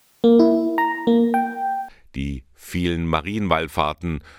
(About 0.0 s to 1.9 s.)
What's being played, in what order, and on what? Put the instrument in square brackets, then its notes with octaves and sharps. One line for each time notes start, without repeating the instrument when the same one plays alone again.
[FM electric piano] A#3
E4
A#5
A#3
G5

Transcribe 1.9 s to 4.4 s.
Die vielen Marienwallfahrten